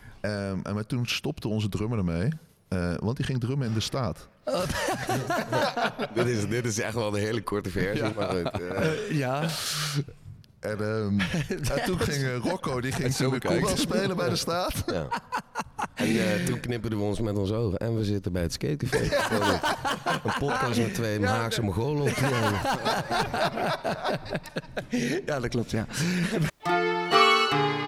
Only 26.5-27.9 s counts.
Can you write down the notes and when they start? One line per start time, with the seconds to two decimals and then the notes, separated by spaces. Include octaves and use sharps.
26.65 F3 F4 A4
27.11 A#3 G4 A4 C#6 E6 F#6
27.51 A#2 D3 G#4